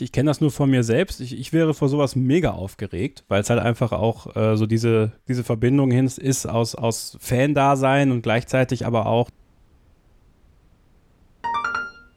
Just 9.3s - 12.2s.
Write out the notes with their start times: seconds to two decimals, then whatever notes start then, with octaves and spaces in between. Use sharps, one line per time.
11.44 A#5
11.54 D6
11.64 F6
11.75 F6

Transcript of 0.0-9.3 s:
ich kenne das nur von mir selbst. Ich, ich wäre vor sowas mega aufgeregt, weil es halt einfach auch äh, so diese, diese Verbindung hin ist aus, aus Fan-Dasein und gleichzeitig aber auch